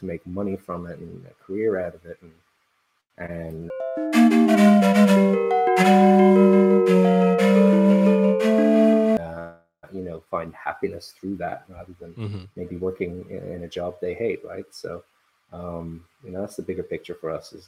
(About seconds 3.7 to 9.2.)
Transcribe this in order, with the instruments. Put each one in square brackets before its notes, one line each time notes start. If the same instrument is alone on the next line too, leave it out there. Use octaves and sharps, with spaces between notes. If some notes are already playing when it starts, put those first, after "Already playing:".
Already playing: [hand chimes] C5
E5
D#4
[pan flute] A#3 [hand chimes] D#4
[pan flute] A#3 [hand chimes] G4
[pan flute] A3 [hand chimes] F5
[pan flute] G#3
[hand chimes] F5
[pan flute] G3 [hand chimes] B4
[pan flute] G#3 [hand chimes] B4
[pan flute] G3
[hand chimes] G4
A#4
F#5
F#4
[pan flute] F#3
[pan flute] G3 [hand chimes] F#5
[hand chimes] F#4
F#4
A#4
F#4
A#4
[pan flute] F#3 [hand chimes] A#4
[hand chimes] F5
A#4
[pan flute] G3 [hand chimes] C5
[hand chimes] A4
E4
C5
A4
C5
[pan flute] A3 [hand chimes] A4
[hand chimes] D4
A4
A4